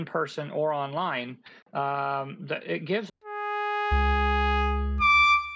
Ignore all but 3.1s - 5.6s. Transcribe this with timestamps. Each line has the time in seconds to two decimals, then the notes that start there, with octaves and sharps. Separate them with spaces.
3.24 G#4
3.91 C#2
5.01 D6